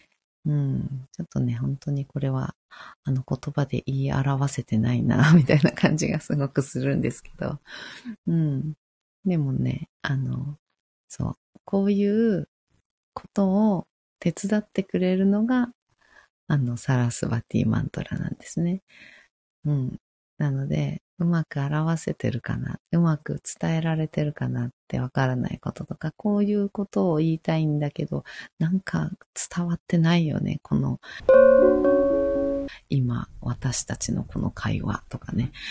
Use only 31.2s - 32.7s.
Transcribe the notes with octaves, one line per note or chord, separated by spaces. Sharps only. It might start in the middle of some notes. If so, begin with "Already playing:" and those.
C5
A#3 C#5
D4 F#4
C#4 C#5
E4 G#4
C#4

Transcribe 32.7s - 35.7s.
今、私たちのこの会話とかね。